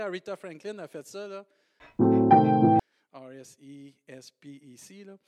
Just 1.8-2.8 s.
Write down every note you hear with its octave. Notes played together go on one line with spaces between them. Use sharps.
A2 F#3 A3 C4
C3 D#3 A3 C4 G5
A2 E3